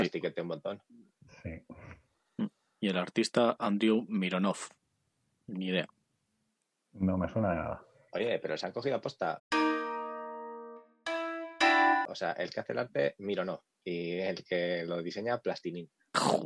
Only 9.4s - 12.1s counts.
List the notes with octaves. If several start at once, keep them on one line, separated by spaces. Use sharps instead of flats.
A#3 D#4
E4
D4 E4 F#4 G5